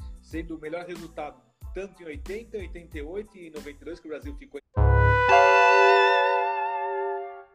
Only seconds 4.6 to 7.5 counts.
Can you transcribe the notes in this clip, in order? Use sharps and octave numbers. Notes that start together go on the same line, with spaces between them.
C#2 G#2 B4
G4 C#5 F5 A5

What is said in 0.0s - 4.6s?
sendo o melhor resultado tanto em 80, 88 e 92, que o Brasil ficou